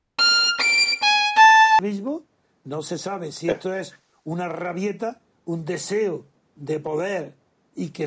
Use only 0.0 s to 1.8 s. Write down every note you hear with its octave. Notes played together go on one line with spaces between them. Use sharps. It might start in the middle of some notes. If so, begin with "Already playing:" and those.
F6
D7
G#5
A5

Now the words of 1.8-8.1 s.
mismo, no se sabe si esto es una rabieta, un deseo de poder y que